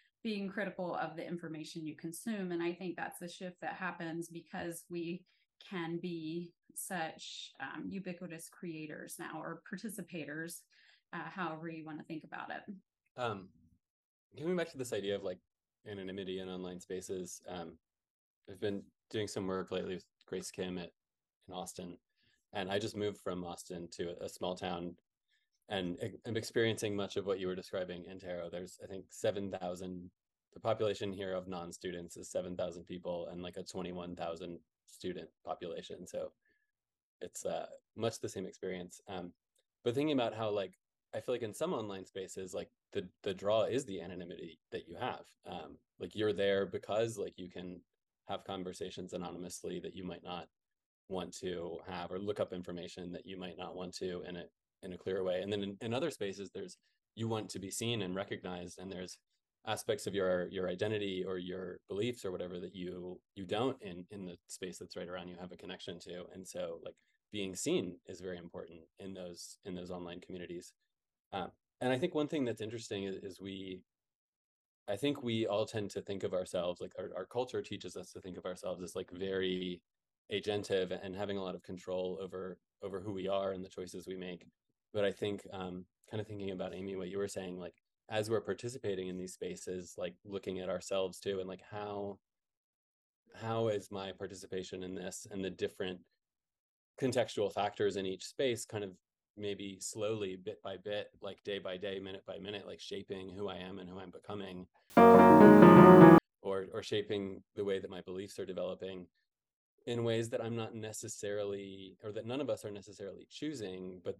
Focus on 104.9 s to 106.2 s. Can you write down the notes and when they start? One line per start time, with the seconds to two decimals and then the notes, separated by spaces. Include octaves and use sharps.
104.97 F#2 A#3
105.14 F#2 A#3
105.30 D#3
105.40 G#3
105.46 D#3
105.62 F#2 F3
105.76 F#2 F3
105.84 F#3
105.95 D#3
106.01 E3